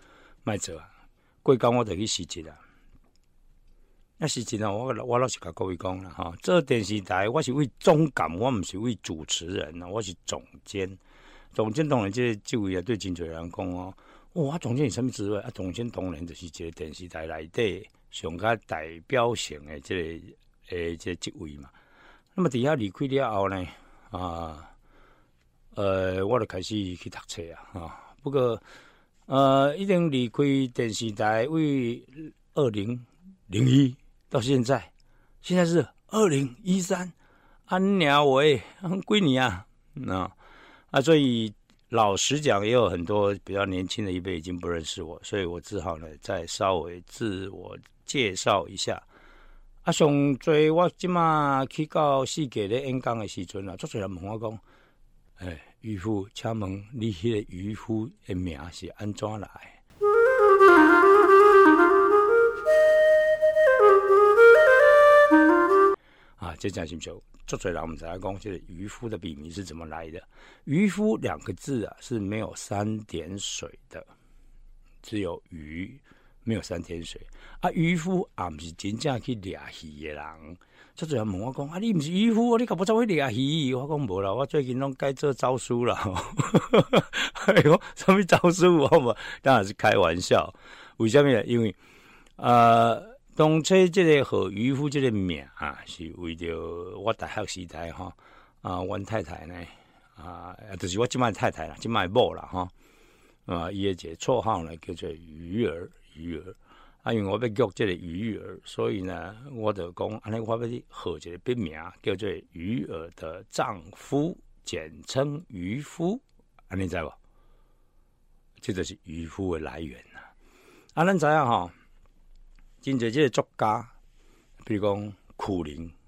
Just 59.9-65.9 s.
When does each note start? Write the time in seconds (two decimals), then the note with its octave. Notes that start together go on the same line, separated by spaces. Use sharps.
60.01 G#4
60.14 A#4
60.26 C5
60.39 G#4
60.49 G4
60.59 G4
60.68 F4
60.77 D#4
60.89 F4
61.03 G4
61.15 G#4
61.23 F4
61.27 G4
61.40 G#4
61.52 G4
61.66 D#4
61.77 F4
61.90 G4
62.10 G#4
62.29 A#4
62.66 D#5
63.42 D#5
63.54 D#5
63.67 C5
63.80 G#4
63.89 G4
64.08 G4
64.17 G#4
64.36 A#4
64.55 D#5
64.67 C5
64.80 D5
65.31 D#4
65.49 F4
65.69 G4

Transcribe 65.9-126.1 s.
啊，这讲是不是？做嘴人我们才讲，就是渔夫的笔名是怎么来的？渔夫两个字啊是没有三点水的，只有鱼，没有三点水。啊，渔夫啊，不是真正去猎鱼的人。做嘴人问我讲，啊，你不是渔夫，你搞不走去猎鱼？我讲无啦，我最近拢该做招书了。哎呦，什么招书？我嘛当然是开玩笑。为什么？因为呃。当初这个和渔夫这个名啊，是为着我大学时代哈啊，阮太太呢啊，就是我今麦太太啦，今麦某啦哈啊，伊个个绰号呢叫做鱼儿，鱼儿啊，因为我要叫这个鱼儿，所以呢，我就讲安尼，我要和一个笔名叫做鱼儿的丈夫，简称渔夫，安尼知无？这就是渔夫的来源呐。啊咱知影哈？真侪即个作家，比如讲苦灵，